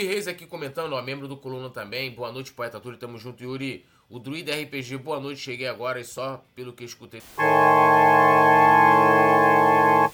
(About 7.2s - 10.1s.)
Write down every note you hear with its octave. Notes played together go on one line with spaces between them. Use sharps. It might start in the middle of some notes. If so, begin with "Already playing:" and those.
A2 D#3 G#5 A5 C6 C#6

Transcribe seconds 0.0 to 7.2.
Reis aqui comentando, ó, membro do Coluna também. Boa noite, Poeta Túlio, tamo junto, Yuri. O Druida RPG, boa noite, cheguei agora e só pelo que escutei